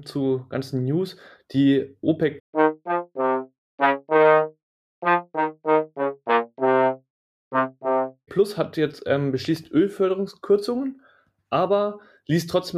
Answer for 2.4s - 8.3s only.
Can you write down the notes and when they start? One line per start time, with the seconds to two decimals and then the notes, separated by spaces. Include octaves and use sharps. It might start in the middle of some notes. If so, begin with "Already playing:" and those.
2.56 D#3
2.87 F3
3.17 C3
3.80 C#3
4.11 D#3
5.04 F3
5.34 D#3
5.67 D#3
5.97 C#3
6.28 A#2
6.60 C3
7.52 C3
7.84 C3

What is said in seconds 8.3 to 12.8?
Plus hat jetzt ähm, beschließt Ölförderungskürzungen aber liest trotzdem